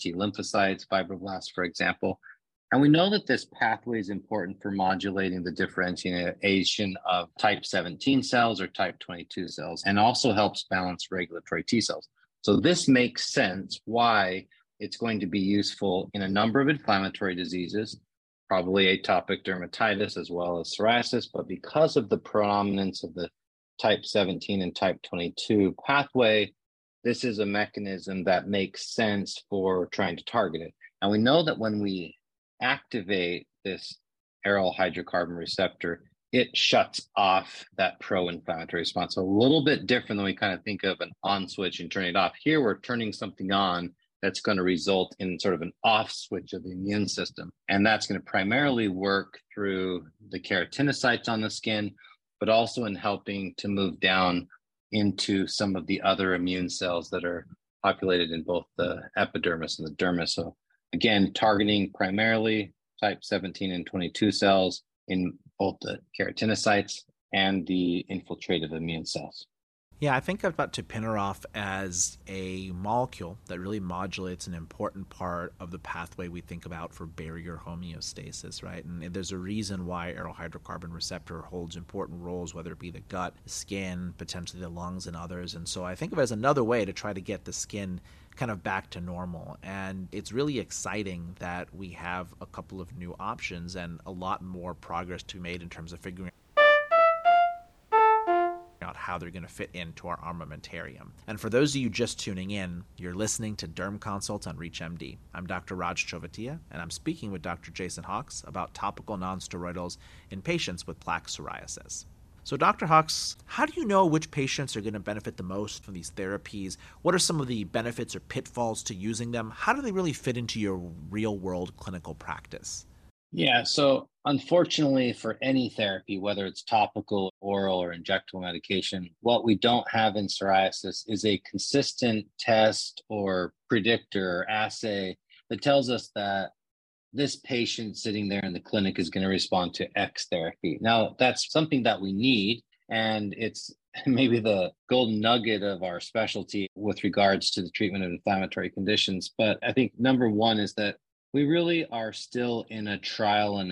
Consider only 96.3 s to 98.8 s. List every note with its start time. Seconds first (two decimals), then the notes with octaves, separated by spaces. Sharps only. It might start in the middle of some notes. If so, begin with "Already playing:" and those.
96.57 D5
96.91 E5
97.25 F5
97.92 A4
98.27 F4